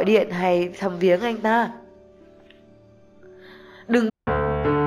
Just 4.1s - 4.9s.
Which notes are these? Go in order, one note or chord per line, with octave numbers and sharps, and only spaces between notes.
D2
D3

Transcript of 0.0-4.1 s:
điện hay thăm viếng anh ta. Đừng